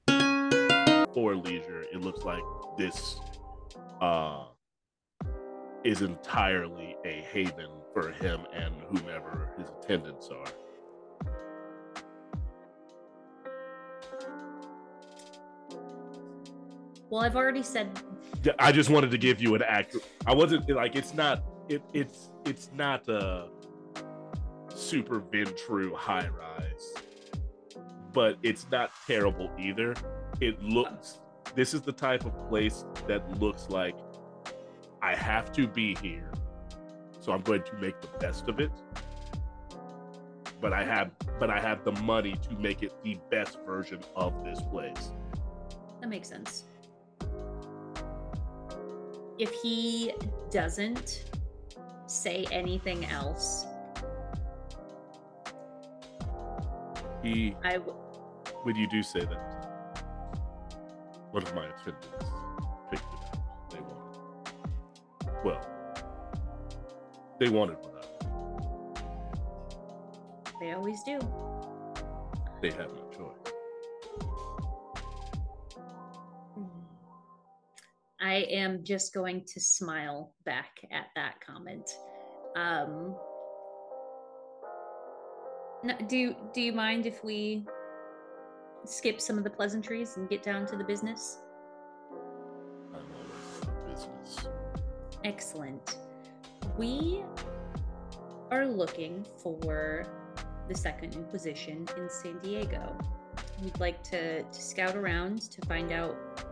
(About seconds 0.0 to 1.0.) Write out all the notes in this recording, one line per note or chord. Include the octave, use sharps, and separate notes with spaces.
C#4
G#5
B4
F5
D#4